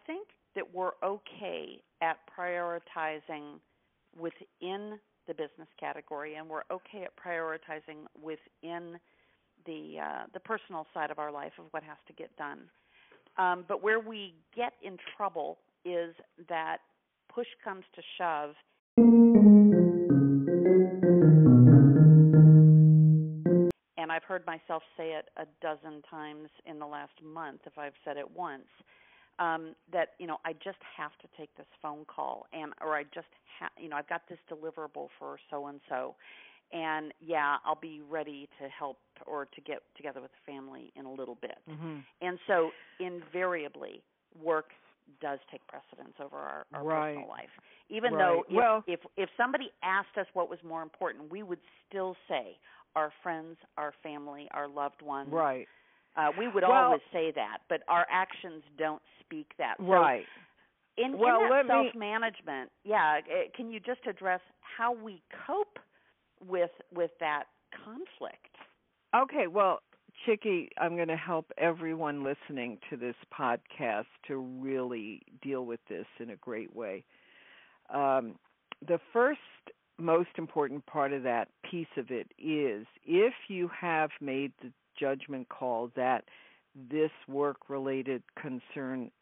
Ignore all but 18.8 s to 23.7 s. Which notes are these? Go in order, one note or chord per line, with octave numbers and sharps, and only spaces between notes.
A#3
G#3
F3
C#3
F3
F#3
F3
D#3
B2
D#3
C#3
D#3
D#3
F3